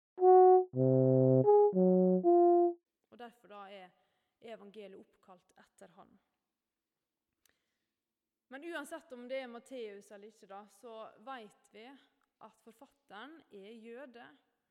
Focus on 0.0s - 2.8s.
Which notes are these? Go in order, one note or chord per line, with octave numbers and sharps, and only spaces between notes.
F#4
C3
G#4
F#3
F4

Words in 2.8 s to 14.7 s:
og derfor da er evangeliet oppkalt etter han. Men uansett om det er Matteus eller ikke, da, så vet vi at forfatteren er jøde.